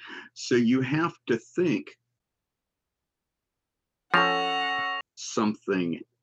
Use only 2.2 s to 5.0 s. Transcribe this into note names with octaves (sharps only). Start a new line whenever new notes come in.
F3 C#4 A4 F#5 C#6 A#6 F7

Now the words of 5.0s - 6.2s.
something